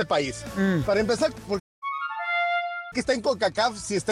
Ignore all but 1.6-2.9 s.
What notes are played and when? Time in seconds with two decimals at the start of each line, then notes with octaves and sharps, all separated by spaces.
1.83 C#6
1.92 D#6
2.01 F6
2.10 A5
2.19 F5